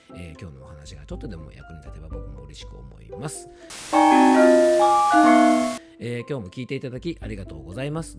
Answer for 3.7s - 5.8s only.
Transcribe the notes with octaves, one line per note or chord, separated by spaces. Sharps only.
D#4 D5 G5 G#5 A#5 C#6
C4 D4 F#4 A5 G#6
F4 D#5 F6
G#5 D6
D#4 F5 F#6
B3 E5 C#6 C7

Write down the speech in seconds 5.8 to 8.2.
えー、今日も聞いていただきありがとうございます。